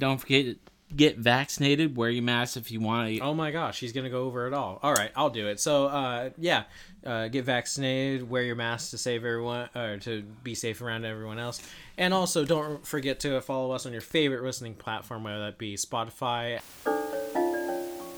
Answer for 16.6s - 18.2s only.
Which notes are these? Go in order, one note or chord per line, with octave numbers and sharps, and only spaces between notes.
D4 D#4 A4 C5 D5 D6
C#5
C#4 D#4 F4 D#5 F5 A5
D5
C#5 G5
C#6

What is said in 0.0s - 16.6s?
Don't forget get vaccinated. Wear your mask if you want to. Oh my gosh, he's gonna go over it all. All right, I'll do it. So, uh, yeah, uh, get vaccinated, wear your mask to save everyone, or to be safe around everyone else, and also don't forget to follow us on your favorite listening platform, whether that be Spotify,